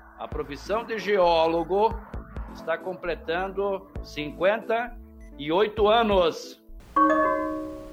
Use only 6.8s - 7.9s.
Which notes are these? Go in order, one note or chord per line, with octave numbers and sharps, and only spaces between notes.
D#4 C#5 C#6
D#5 D#6
F#4 C#5